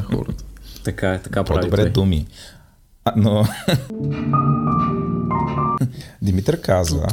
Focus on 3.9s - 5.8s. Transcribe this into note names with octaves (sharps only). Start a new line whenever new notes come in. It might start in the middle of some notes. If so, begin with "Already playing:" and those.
Already playing: A3
D3
D#2
D#2 D#6
D#2
A#1 D6
G3
A#1
G3
C6
D2 A#5
D2
D6